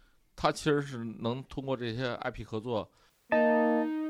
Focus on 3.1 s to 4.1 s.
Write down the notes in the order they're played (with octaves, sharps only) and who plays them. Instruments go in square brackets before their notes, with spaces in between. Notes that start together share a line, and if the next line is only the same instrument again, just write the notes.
[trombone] A#3 [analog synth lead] D#4 [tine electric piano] D#5 [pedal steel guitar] A5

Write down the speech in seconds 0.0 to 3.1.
它其实是能通过这些 IP 合作